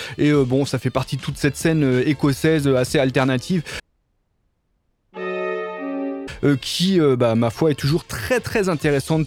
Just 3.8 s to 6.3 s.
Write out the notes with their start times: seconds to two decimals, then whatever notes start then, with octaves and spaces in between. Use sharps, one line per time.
5.15 F#3 A4 D#5
5.80 C#4 G4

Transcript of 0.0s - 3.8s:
Et euh, bon, ça fait partie de toute cette scène euh, écossaise euh, assez alternative